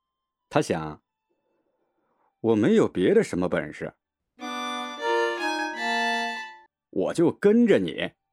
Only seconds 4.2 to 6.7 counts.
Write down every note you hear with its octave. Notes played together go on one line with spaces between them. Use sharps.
B3 D4 D6
F4 A#4 D5
D#4 G#5
A#3 A5 B5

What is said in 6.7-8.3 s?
我就跟着你，